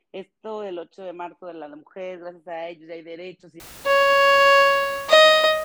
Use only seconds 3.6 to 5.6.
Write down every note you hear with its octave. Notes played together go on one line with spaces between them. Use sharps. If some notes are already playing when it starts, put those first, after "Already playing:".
C#5
D#5